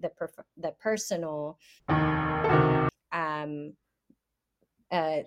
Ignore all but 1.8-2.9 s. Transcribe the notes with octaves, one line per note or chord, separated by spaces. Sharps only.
F1 D#2 D#3
A4
C#2 C3 D#3 F#4